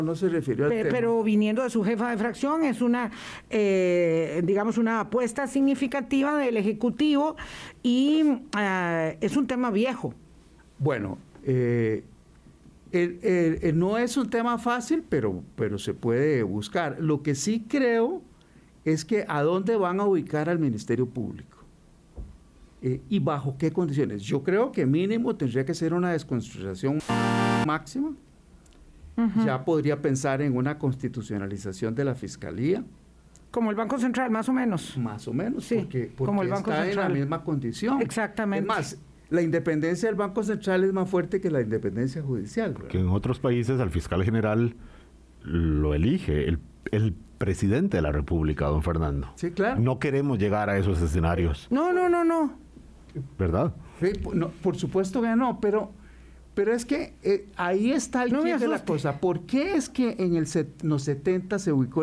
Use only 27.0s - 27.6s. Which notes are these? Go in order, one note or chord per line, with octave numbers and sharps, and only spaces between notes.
A#2 G3 A#3 D4 F4
A4
G4
G4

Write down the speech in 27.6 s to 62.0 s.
máxima. Ya podría pensar en una constitucionalización de la Fiscalía. Como el Banco Central, más o menos. Más o menos, sí, porque, como el Banco está en la misma condición. Exactamente. Es más, la independencia del Banco Central es más fuerte que la independencia judicial. Que en otros países al fiscal general lo elige el, presidente de la República, don Fernando. Sí, claro. No queremos llegar a esos escenarios. No, no, no, no. ¿Verdad? por supuesto que no, pero, pero es que eh, ahí está el no de la cosa. ¿Por qué es que en el los 70 se ubicó